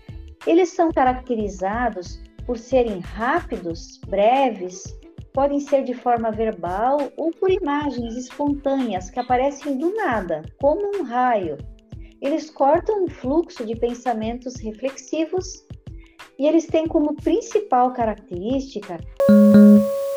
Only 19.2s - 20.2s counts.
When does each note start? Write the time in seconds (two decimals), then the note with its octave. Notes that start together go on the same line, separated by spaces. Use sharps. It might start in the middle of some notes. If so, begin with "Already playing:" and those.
Already playing: C#5
19.29 G#3
19.54 G#3